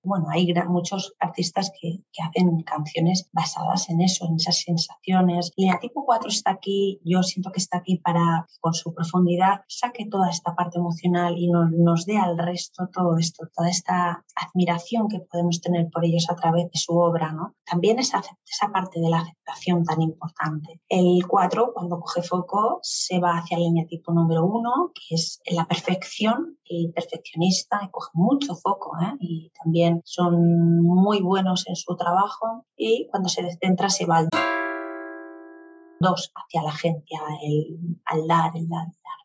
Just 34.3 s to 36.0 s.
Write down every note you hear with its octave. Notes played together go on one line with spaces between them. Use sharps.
E4 F4 G4 C#5 F5